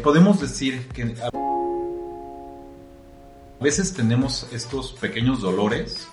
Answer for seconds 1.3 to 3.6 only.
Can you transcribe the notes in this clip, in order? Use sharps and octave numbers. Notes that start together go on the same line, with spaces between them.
C#4 F4 G#4 A5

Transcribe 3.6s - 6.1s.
veces tenemos estos pequeños dolores